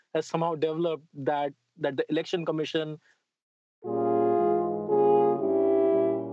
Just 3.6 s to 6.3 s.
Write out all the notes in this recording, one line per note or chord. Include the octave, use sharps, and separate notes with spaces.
A#2 G3 A#3 C#4 F4 G#4
G#2 E3 G#3
C#3 G3 A#3 F4 G#4
G2 G3 C#4 E4 G4
A#2 G3 C#4